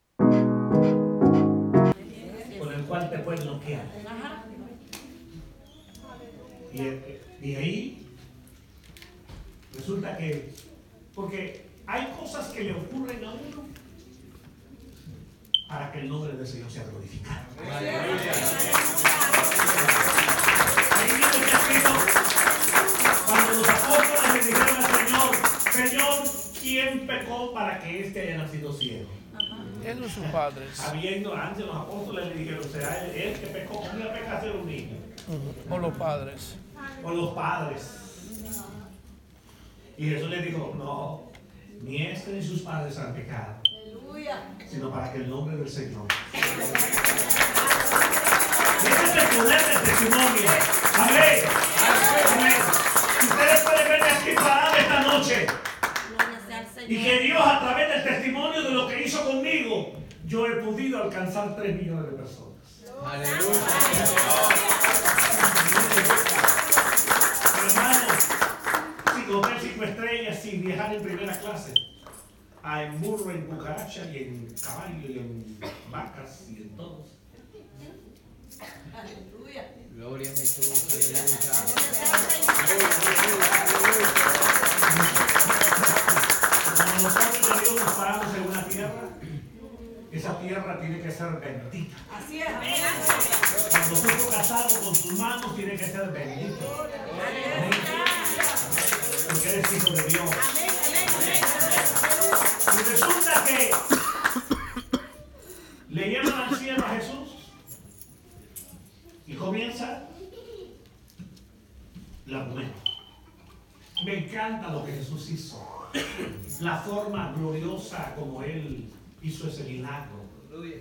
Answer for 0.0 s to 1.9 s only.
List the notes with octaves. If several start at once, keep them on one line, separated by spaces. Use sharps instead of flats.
B2 G#3 D#4
D#3 G#3 B3
G#2 D#3 G#3 C#4 F#4
C#3 F#3 A#3 E4